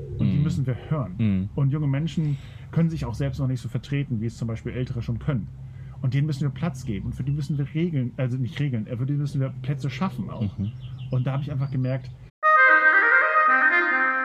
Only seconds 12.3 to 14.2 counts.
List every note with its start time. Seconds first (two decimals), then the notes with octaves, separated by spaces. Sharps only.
12.44 D#5
12.57 C5
12.69 D#4
12.83 D#4
12.93 G4
13.03 A#4
13.12 C5
13.22 D#5
13.35 D#5
13.49 C4
13.61 D#4
13.71 F4
13.81 D#4
13.92 C4